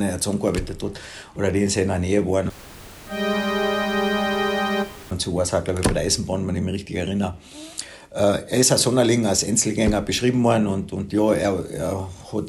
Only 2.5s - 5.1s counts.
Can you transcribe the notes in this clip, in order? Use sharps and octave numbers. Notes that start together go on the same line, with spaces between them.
G3 G#3 D#5 G5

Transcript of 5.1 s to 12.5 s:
Und so war es auch, glaube ich, bei der Eisenbahn, wenn ich mich richtig erinnere. Äh, er ist als Sonderling, als Einzelgänger beschrieben worden und, und ja, er, er hat